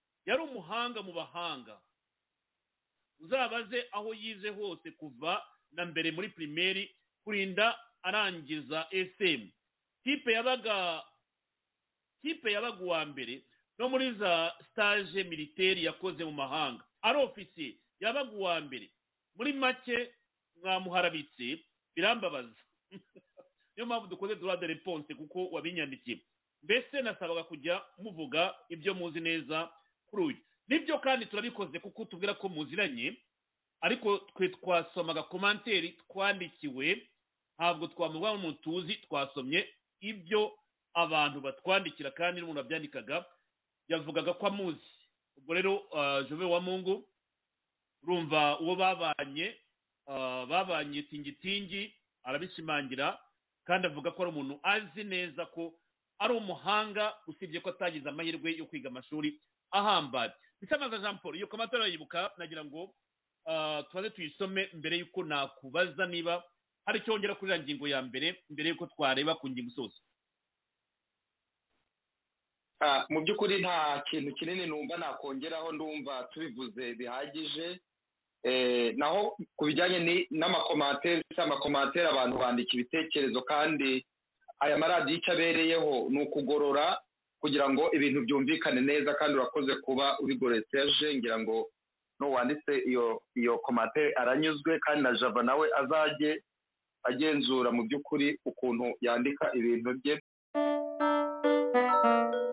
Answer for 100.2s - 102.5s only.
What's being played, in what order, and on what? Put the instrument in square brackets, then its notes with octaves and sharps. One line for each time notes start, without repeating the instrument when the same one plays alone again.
[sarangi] D4 [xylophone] E5
[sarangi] D4 [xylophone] A#5 E6 G6
[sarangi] D4 [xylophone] B4
[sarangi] B3
[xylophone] D5 A#5 E6
[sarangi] A#3
[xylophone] B4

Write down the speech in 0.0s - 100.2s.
yari umuhanga mu bahanga. Uzabaze aho yize hose kuva na mbere muri pirimeri kurinda arangiza sm tipe yabaga tipe yabaga uwa mbere no muri za stage militeri yakoze mu mahanga. Ari ofisiye yabaga uwa mbere. Muri make mwamuharabitse birambabaza. Niyo mpamvu dukoze droit de réponse kuko wabinyandikiye mbese nasabaga kujya muvuga ibyo muzi neza kuri uyu. Nibyo kandi turabikoze kuko tubwira ko muziranye ariko twe twasomaga komanteri twandikiwe. Ntabwo twamuvuga nk'umuntu tuzi twasomye ibyo abantu batwandikira kandi n'umuntu wabyandikaga. Yavugaga ko amuzi. Ubwo rero jove wa mungu urumva uwo babanye babanye tingitingi arabishimangira kandi avuga ko ari umuntu azi neza ko ari umuhanga usibye ko atagize amahirwe yo kwiga amashuri ahambaye. Bisamaza jean paul iyo komantere arayibuka nagira ngo tubaze tuyisome mbere y'uko nakubaza niba hari icyo wongera kuri iriya ngingo ya mbere mbere y'uko twareba ku ngingo isoza mu by'ukuri nta kintu kinini numva nakongeraho ndumva tubivuze bihagije. Naho ku bijyanye n'amakomantere amakomantere abantu bandika ibitekerezo kandi aya maradiyo icyo abereyeho ni ukugorora kugira ngo ibintu byumvikane neza kandi urakoze kuba uri serge ngira ngo n'uwanditse iyo iyo komantere aranyuzwe kandi na java nawe azajye agenzura mu by'ukuri ukuntu yandika ibintu bye.